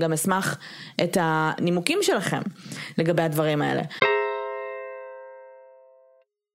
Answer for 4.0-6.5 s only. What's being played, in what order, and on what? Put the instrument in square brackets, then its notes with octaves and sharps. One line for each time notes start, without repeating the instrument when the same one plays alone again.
[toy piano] G#4 [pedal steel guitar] C5 E5 A#5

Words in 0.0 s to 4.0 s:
גם אשמח את הנימוקים שלכם לגבי הדברים האלה.